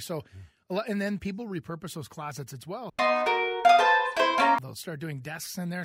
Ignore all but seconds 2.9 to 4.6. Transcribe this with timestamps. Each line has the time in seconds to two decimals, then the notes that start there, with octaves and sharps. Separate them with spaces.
2.99 B3 D#4 C6
3.26 F#4 A#4
3.65 F5 D#6
3.79 B4 C5 A5
4.17 E4 C5
4.38 A#3 C#4 A#5